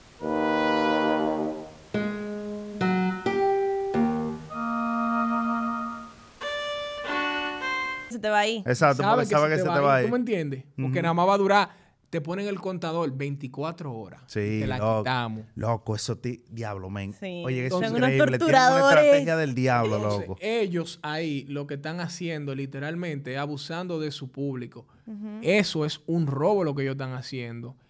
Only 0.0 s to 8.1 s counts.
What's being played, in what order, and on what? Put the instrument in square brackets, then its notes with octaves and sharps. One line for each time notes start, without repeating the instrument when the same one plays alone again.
[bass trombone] D#2 [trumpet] B4
[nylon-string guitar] G#3
F#3
G4
D#2
[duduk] A#3 [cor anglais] D#5
[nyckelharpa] D5
D4 F#4
C5